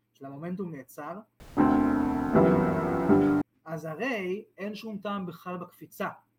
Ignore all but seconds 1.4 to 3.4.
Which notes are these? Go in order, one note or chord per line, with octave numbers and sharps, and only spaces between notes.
E1 D2 D3 A3 C4
G1 F#2 E3 G3 B3
G2 D3 G3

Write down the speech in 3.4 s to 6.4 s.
אז הרי אין שום טעם בכלל בקפיצה